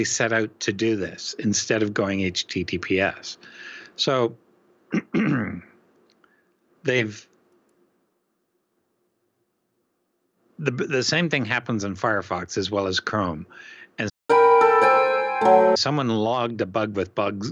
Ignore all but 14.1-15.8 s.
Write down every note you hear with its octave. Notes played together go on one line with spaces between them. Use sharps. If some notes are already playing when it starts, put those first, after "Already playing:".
A#4 G5 G#5 B5
A4
C5 G5 G#5
F#3 A3